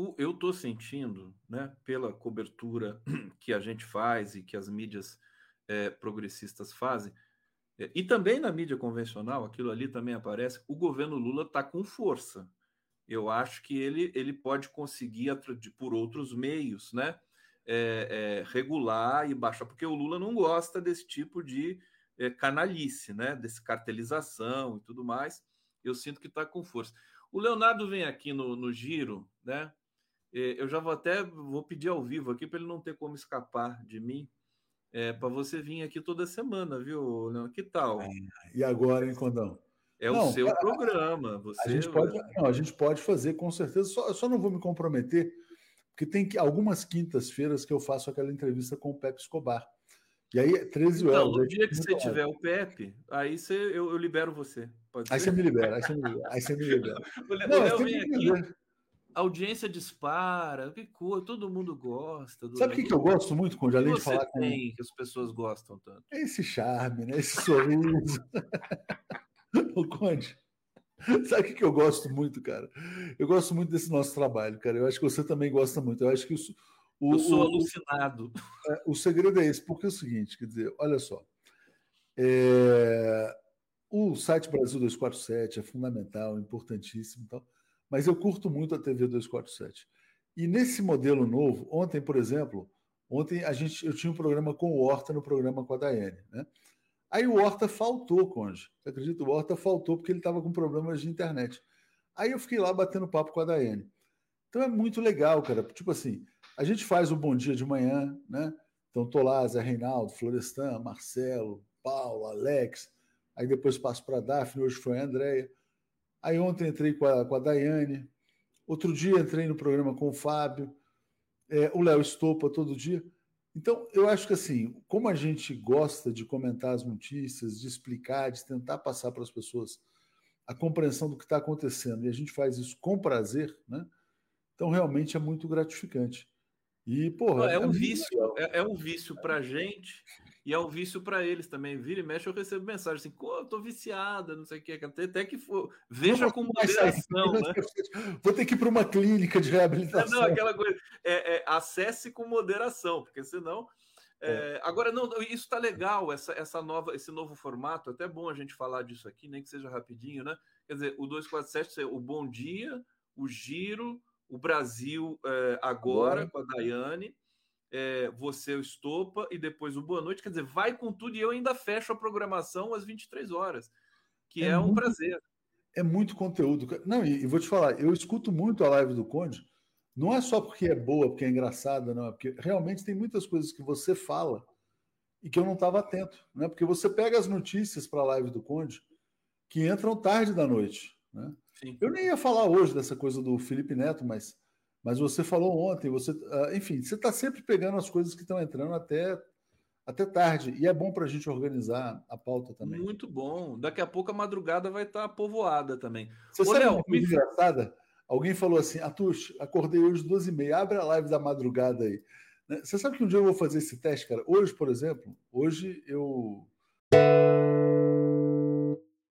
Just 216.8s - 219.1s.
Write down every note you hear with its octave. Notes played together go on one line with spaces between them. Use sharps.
D3 B4 E5 F#5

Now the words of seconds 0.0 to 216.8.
eu estou sentindo, né, pela cobertura que a gente faz e que as mídias é, progressistas fazem, e também na mídia convencional, aquilo ali também aparece, o governo Lula está com força. Eu acho que ele, ele pode conseguir, por outros meios, né, é, é, regular e baixar, porque o Lula não gosta desse tipo de é, canalice, né? Desse cartelização e tudo mais. Eu sinto que está com força. O Leonardo vem aqui no, no giro, né? É, eu já vou até vou pedir ao vivo aqui para ele não ter como escapar de mim. É, para você vir aqui toda semana, viu, Leandro? Que tal? E agora, hein, Condão? É não, o seu programa. Você... A, gente pode, não, a gente pode fazer, com certeza. Só, só não vou me comprometer, porque tem que, algumas quintas-feiras que eu faço aquela entrevista com o Pepe Escobar. E aí, 13 horas. Então, no dia que você tiver o Pepe, aí você, eu, eu libero você. aí você me libera, aí você me libera. Aí você me libera. o Léo vem aqui, a audiência dispara, que coisa, todo mundo gosta. Sabe o que, que eu gosto muito, Conde, além de falar com... que as pessoas gostam tanto? Esse charme, né? Esse sorriso. o Conde, sabe o que, que eu gosto muito, cara? Eu gosto muito desse nosso trabalho, cara. Eu acho que você também gosta muito. Eu acho que isso o, eu sou alucinado. O, é, o, segredo é esse, porque é o seguinte, quer dizer, olha só. É, o site Brasil 247 é fundamental, importantíssimo tal, mas eu curto muito a TV 247. E nesse modelo novo, ontem, por exemplo, ontem a gente, eu tinha um programa com o Horta no programa com a Daiane, né? Aí o Horta faltou, Conde. Você acredita? O Horta faltou porque ele estava com problemas de internet. Aí eu fiquei lá batendo papo com a Daiane. Então é muito legal, cara. Tipo assim, a gente faz o Bom Dia de manhã, né? Então tô lá, Zé Reinaldo, Florestan, Marcelo, Paulo, Alex. Aí depois passo para a Daphne, hoje foi a Andréia. Aí ontem entrei com a, com a Daiane. Outro dia entrei no programa com o Fábio. É, o Léo Estopa todo dia. Então, eu acho que assim, como a gente gosta de comentar as notícias, de explicar, de tentar passar para as pessoas a compreensão do que está acontecendo, e a gente faz isso com prazer, né? Então, realmente é muito gratificante. E, porra. É, é um vício, é, é, um vício pra gente e é um vício para eles também. Vira e mexe, eu recebo mensagem assim, eu tô viciada, não sei o que, até, até que for. Veja não, com moderação, né? Vou ter que ir para uma clínica de reabilitação. Não, aquela coisa. É, é, acesse com moderação, porque senão. É, é. agora, não, isso tá legal, essa, essa nova, esse novo formato, até bom a gente falar disso aqui, nem que seja rapidinho, né? Quer dizer, o 247 o bom dia, o giro, o Brasil é, agora com a Daiane, é, você o Estopa e depois o Boa Noite. Quer dizer, vai com tudo e eu ainda fecho a programação às 23 horas, que é, é um muito, prazer. É muito conteúdo. Não, e, e, vou te falar, eu escuto muito a live do Conde, não é só porque é boa, porque é engraçada, não, é porque realmente tem muitas coisas que você fala e que eu não estava atento, né? Porque você pega as notícias para a live do Conde que entram tarde da noite, né? Sim. Eu nem ia falar hoje dessa coisa do Felipe Neto, mas, mas você falou ontem, você, uh, enfim, você está sempre pegando as coisas que estão entrando até, até tarde. E é bom para a gente organizar a pauta também. Muito bom. Daqui a pouco a madrugada vai estar tá povoada também. Você Ô, sabe Léo, uma coisa me... engraçada? Alguém falou assim, Atush, acordei hoje 12 e meia, abre a live da madrugada aí. Né? Você sabe que um dia eu vou fazer esse teste, cara? Hoje, por exemplo, hoje eu